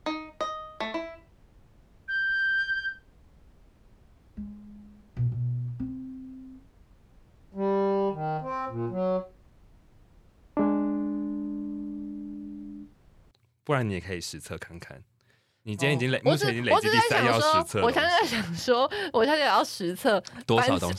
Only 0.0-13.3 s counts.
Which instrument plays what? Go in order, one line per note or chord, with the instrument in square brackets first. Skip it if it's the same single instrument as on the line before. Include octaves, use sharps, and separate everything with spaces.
[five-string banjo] D#4
D#5
A3
E4
[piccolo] G6
[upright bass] G#3
B2
B2
C4
[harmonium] G3
D#3
C4
A#2
F#3
[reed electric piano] G#3 D4